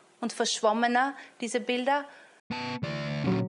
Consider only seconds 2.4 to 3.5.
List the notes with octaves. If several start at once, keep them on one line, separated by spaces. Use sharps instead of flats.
B3 A5
D2 E3 D5
A#2 D3 F#3 C#4